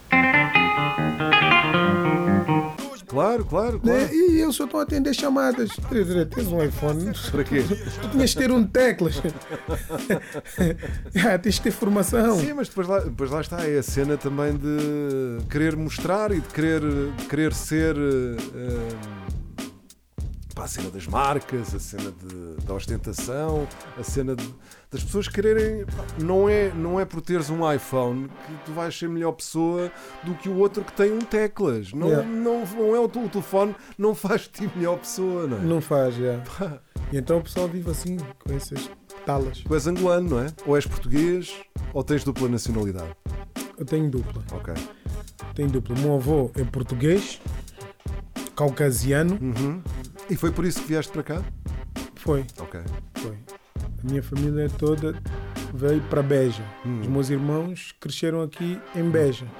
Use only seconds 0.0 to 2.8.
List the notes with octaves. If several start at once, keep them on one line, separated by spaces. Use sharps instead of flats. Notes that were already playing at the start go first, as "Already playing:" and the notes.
F2 C4
C4
D3 D4
F2 G#4
D3
D#2
D#3
G#4
D#2 G4
F4
D#3
F3
G2
D#3
G2
D#3